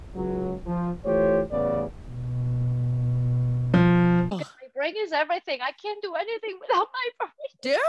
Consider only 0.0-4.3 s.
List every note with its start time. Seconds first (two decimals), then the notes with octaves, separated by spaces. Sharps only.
0.15 C#2 F#3
0.66 F3
1.05 E3 A3 F4 G4 C5 C#5
1.52 A1 C#3 B3 D5
2.08 B2
3.74 F3